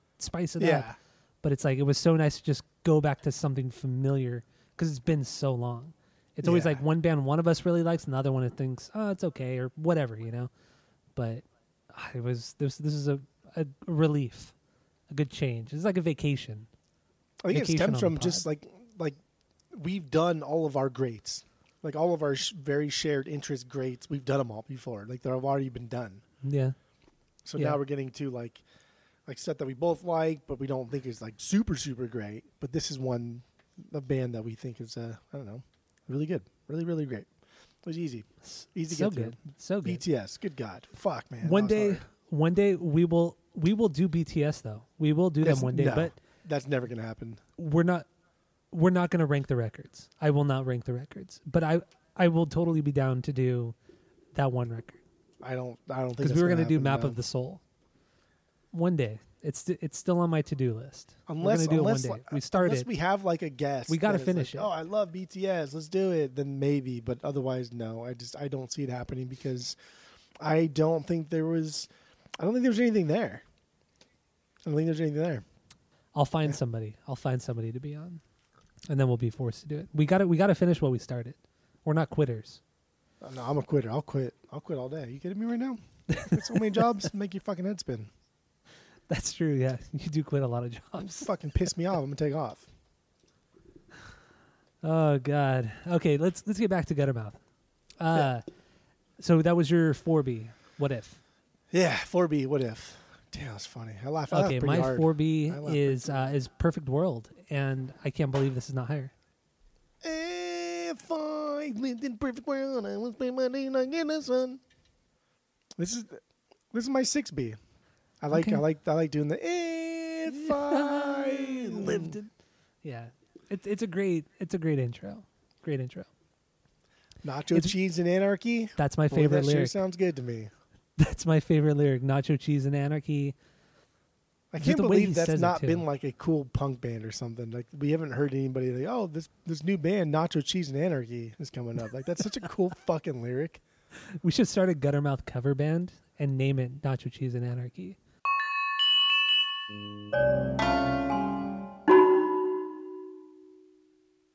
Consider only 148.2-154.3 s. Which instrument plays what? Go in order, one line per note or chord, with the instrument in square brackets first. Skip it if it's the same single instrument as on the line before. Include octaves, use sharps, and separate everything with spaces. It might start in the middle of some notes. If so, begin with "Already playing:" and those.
[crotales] C#6
A6
F#7
E7
F#7
[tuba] G#2
[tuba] F1 [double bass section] C2 C3 [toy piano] C#5 D5 G#5
[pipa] A3 F4 [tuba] C#4
[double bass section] G3 [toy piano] G#5 C6
[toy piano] D#4 F#4 B5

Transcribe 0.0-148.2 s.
spice it up. But it's like it was so nice to just go back to something familiar because it's been so long. It's always Yeah. like one band one of us really likes, and the other one thinks, oh, it's okay or whatever, you know. But it was this. This is a, a relief, a good change. It's like a vacation. I think it Vacation stems from just like like we've done all of our greats, like all of our sh- very shared interest greats. We've done them all before. Like they've already been done. Yeah, So Yeah. now we're getting to like like stuff that we both like, but we don't think is like super super great. But this is one a band that we think is uh I don't know really good, really really great. It was easy, easy to so get through. good, so good. BTS, good God, fuck man. one day, hard. one day we will we will do BTS though. We will do them one day, no, but that's never gonna happen. we're not we're not going to rank the records. I will not rank the records, but I I will totally be down to do that one record I don't. I don't think because we were going going to do Map no. of the Soul. One day, it's it's still on my to do list. Unless, to do unless, it one day. Uh, we started. Unless we have like a guest, We gotta finish like, it. Oh, I love BTS. Let's do it. Then maybe, but otherwise, no. I just I don't see it happening because I don't think there was. I don't think there's anything there. I don't think there's anything there. I'll find somebody. I'll find somebody to be on, and then we'll be forced to do it. We got to We got to finish what we started. We're not quitters. Oh, no, I'm a quitter. I'll quit. I'll quit all day. you kidding me right now? So many jobs make your fucking head spin. That's true. Yeah, you do quit a lot of jobs. Fucking piss me off. I'm gonna take off. Oh God. Okay, let's let's get back to Guttermouth. Uh, so that was your four B. What if? Yeah, 4B. What if? Damn, that's funny. I laughed. I laughed Okay, my four B is uh, is Perfect World, and I can't believe this is not higher. If I lived in perfect world, I would spend my day like in the sun. This is this is my six B. I like Okay. I like I like doing the if I lived. in Yeah, it's it's a great it's a great intro. Great intro. Nacho It's- cheese and anarchy. That's my Boy, favorite that sure lyric. sounds good to me. That's my favorite lyric. Nacho cheese and anarchy. I can't believe that's not been like a cool punk band or something. Like we haven't heard anybody like, oh, this this new band, Nacho Cheese and Anarchy, is coming up. Like that's such a cool fucking lyric. We should start a Guttermouth cover band and name it Nacho Cheese and Anarchy.